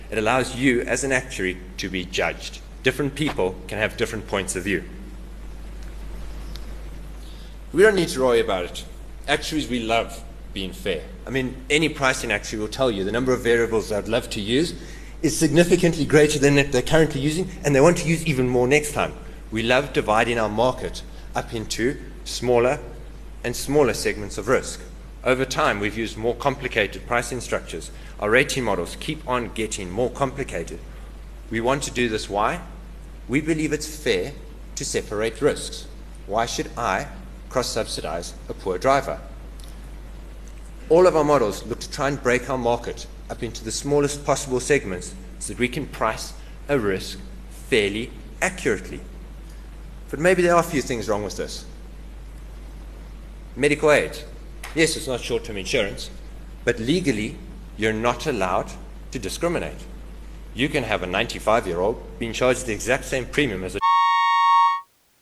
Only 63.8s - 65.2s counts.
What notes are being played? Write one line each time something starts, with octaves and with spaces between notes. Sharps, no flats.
A#5 C#6